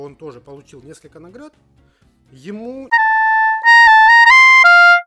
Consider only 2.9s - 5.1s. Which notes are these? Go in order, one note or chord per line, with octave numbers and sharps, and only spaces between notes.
A#5
A5
A#5
A5
A#5
A#5
C6
F5